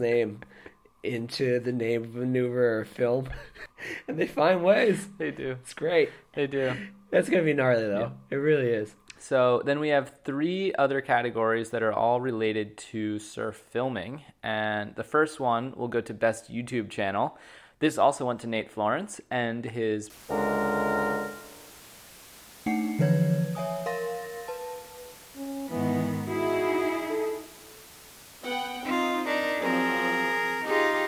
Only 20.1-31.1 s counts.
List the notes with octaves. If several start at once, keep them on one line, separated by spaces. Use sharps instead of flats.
C#2 D3 G#3 A#4
A3 D4 D#4 F#5 C7 C#7
D3 E3 F3 B4 C#5 G#6
C#5 E5 G#5 D#6
A#4 F5 C6 A6 A#6
B4 A5
C#4
G#2 D#3 E3 B3
D#4 E4 F#4 G#4
A4
B3 F#5 G5
C4 D#4 F4
D4 D#4 A#4
F3 F#3 C4 G#4 A#4
D#4 F4 G4 G#4